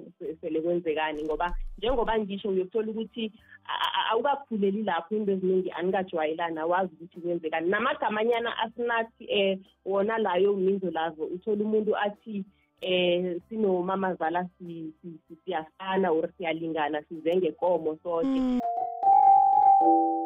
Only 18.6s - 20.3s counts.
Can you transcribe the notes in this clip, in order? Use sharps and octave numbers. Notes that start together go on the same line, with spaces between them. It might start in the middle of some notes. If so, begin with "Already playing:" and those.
Already playing: A#4 F5
F#5
G5
G#5
G5
G#5
G5
G#5
G5
E4 G#4 B4 D5 G5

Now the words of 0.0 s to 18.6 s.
sele kwenzekani ngoba njengoba ngisho uyokuthola ukuthi awukakhuleli lapho into eziningi anikajwayelana wazi ukuthi kwenzekani. Namagamanyana asinathi um wona layo minzo lazo uthola umuntu athi eh sinomamazala siyafana or siyalingana sizenge komo sonke